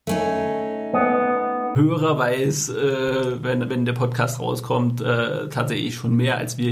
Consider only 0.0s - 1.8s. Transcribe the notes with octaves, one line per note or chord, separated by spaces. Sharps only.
A3 C#4 D#4
B3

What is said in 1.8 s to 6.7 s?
Der Hörer weiß, äh, wenn, wenn der Podcast rauskommt, äh, tatsächlich schon mehr als wir